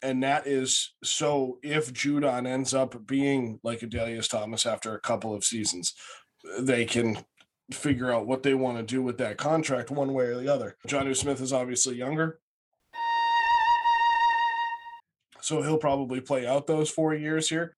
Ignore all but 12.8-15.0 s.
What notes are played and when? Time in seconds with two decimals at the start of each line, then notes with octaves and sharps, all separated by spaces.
12.97 A#5
13.84 A#5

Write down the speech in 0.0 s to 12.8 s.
And that is so if Judon ends up being like Adalius Thomas after a couple of seasons, they can figure out what they want to do with that contract one way or the other. Jonnu Smith is obviously younger.